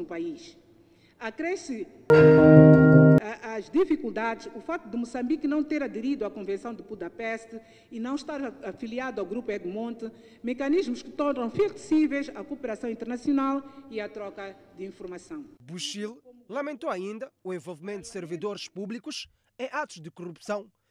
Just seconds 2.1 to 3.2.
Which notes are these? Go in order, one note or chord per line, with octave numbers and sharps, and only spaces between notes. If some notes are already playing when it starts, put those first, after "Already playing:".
Already playing: D#3 A#4
C3
D#3
C3
D#3
C3